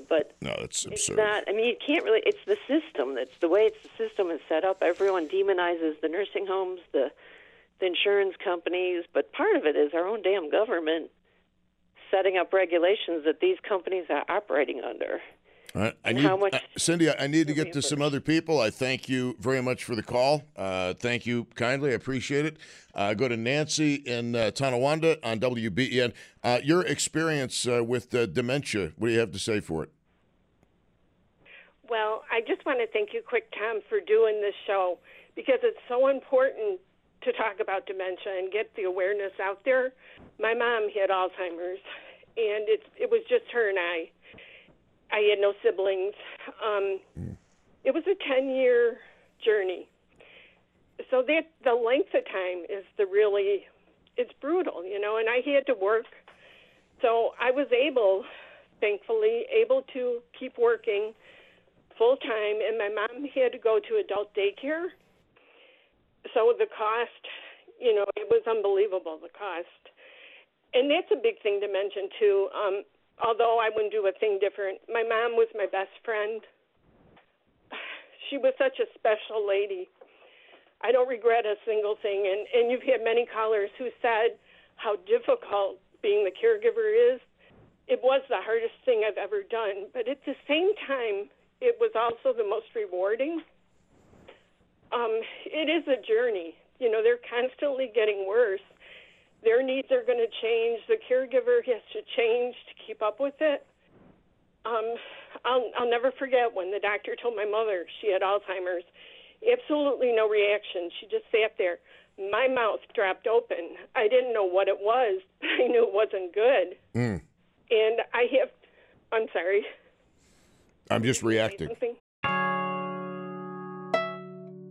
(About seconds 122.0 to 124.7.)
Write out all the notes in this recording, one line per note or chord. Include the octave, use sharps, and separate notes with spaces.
D3 F#3 G#4 C#5 F5
E5